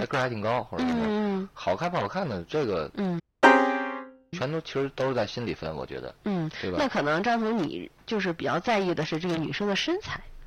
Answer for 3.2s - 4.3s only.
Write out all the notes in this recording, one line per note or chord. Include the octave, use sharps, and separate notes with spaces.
C4 C#4 G4 G#4 G5 A#5